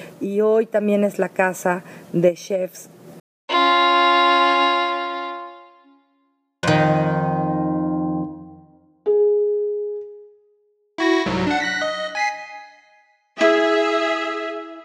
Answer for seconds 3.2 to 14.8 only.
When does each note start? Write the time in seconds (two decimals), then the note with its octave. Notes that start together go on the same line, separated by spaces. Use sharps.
3.49 C#4 F4
6.63 F2 D#3
9.06 G#4
10.98 E4 F#4 A#6
11.26 C2 G#2 F#3
11.47 D4 F#5
11.60 F#6 A#6 B6
11.82 D#5
12.15 G#5 B6 C7
13.41 E4 G#4 E5